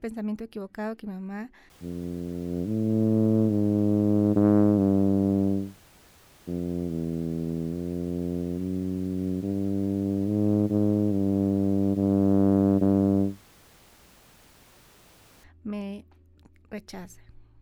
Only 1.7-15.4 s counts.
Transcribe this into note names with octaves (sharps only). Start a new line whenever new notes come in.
F2
A2
G#2
G#2
G2
F2
E2
F2
F#2
G2
G#2
G#2
G2
G2
G2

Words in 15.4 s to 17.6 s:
me rechaza,